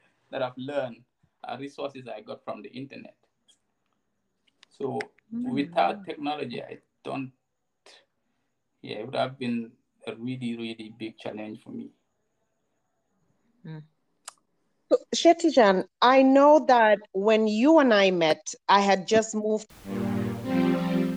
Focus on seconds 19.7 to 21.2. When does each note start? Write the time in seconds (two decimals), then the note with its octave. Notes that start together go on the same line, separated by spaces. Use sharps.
19.83 G2 A#2
20.42 F3 G3 C4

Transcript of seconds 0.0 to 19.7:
that I've learned are resources I got from the internet. So hmm. without technology, I don't. Yeah, it would have been a really, really big challenge for me. So, Sheikh Tijan, I know that when you and I met, I had just moved